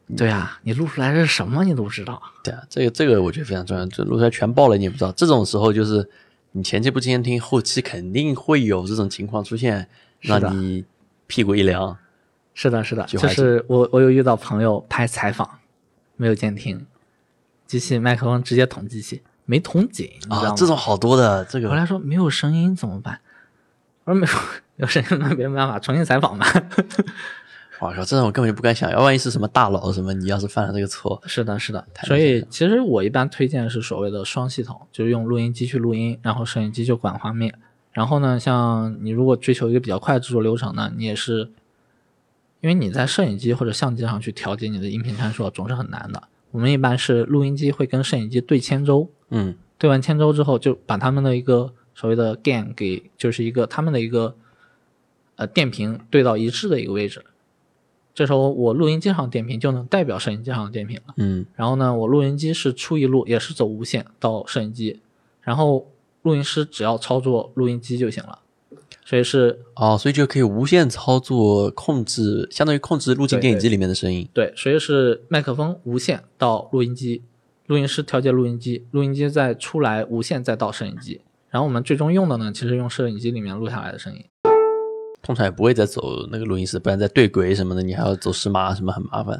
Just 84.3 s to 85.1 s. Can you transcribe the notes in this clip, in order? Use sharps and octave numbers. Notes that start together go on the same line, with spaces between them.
A4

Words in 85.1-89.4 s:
通常也不会再走那个录音室，不然再对轨什么的，你还要走时码什么，很麻烦。